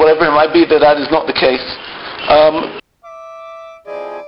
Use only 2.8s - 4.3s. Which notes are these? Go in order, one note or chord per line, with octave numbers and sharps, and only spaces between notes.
E5 D6
F2 F3 E4 G#4 D5 D#5 G#5